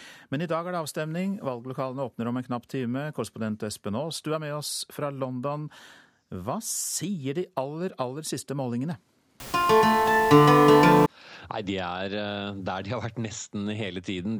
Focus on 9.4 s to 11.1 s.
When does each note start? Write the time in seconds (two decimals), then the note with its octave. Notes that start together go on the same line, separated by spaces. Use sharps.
9.54 F4
9.69 A3
9.83 A3
10.07 A5
10.31 D3
10.47 B3
10.68 A3
10.83 F3